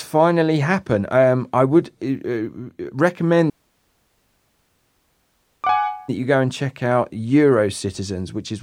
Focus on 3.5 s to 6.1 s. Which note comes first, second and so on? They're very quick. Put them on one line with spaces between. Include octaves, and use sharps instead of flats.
D6 F#5 G#5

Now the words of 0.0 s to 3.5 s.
finally happen. Um, I would uh, uh, recommend